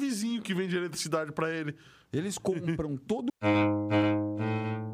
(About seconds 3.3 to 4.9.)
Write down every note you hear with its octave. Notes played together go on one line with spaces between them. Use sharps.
G#2
G#2
A2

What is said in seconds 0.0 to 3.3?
vizinho que vende eletricidade para ele. Eles compram todo